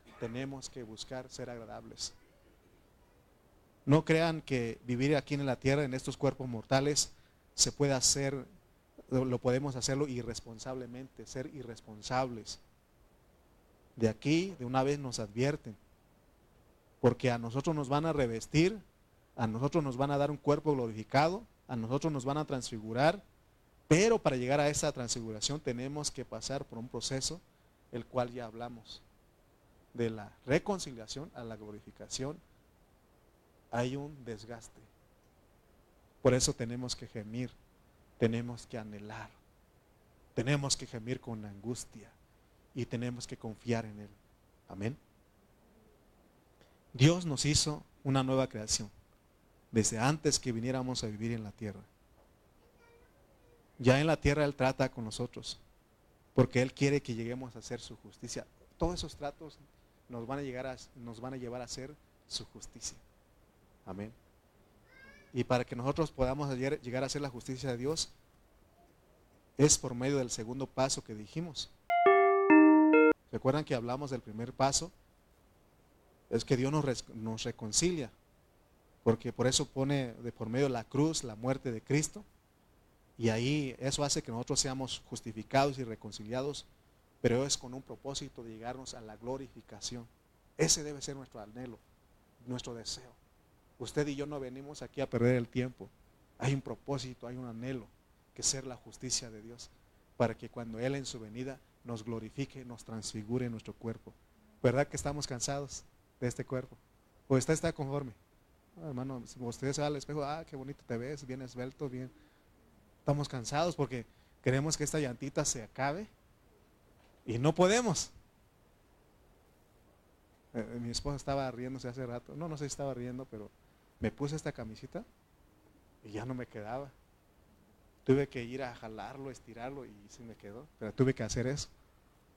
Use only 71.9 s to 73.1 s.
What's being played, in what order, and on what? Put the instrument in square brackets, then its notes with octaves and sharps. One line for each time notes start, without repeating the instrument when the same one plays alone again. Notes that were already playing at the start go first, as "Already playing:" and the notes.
Already playing: [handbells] F5
G4
D#4
A#4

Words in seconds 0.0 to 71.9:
tenemos que buscar ser agradables. No crean que vivir aquí en la tierra, en estos cuerpos mortales, se puede hacer, lo podemos hacerlo irresponsablemente, ser irresponsables. De aquí, de una vez nos advierten, porque a nosotros nos van a revestir, a nosotros nos van a dar un cuerpo glorificado, a nosotros nos van a transfigurar, pero para llegar a esa transfiguración tenemos que pasar por un proceso, el cual ya hablamos, de la reconciliación a la glorificación hay un desgaste. Por eso tenemos que gemir, tenemos que anhelar, tenemos que gemir con angustia y tenemos que confiar en Él. Amén. Dios nos hizo una nueva creación desde antes que viniéramos a vivir en la tierra. Ya en la tierra Él trata con nosotros, porque Él quiere que lleguemos a hacer su justicia. Todos esos tratos nos van a, llegar a, nos van a llevar a hacer su justicia. Amén. Y para que nosotros podamos llegar a hacer la justicia de Dios, es por medio del segundo paso que dijimos.